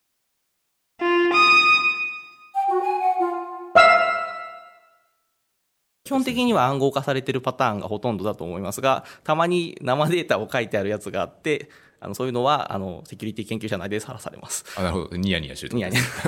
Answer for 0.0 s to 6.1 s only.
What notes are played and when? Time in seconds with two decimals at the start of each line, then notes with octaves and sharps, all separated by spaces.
1.01 F4
1.33 D#6
2.54 G5
2.69 F#4
2.82 G#5
3.00 F#5
3.19 F4
3.75 E5 F5 E6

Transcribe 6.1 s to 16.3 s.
基本的には暗号化されてるパターンがほとんどだと思いますが、たまに生データを書いてあるやつがあって、あのそういうのはあのセキュリティ研究者内でさらされます。あ、なるほど。ニヤニヤしてるとニヤニヤ